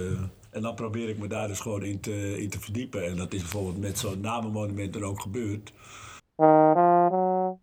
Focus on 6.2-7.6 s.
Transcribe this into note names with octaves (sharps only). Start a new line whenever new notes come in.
D#3
F3
F#3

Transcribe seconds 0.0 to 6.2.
eh, en dan probeer ik me daar dus gewoon in te, in te verdiepen. En dat is bijvoorbeeld met zo'n namenmonument er ook gebeurd.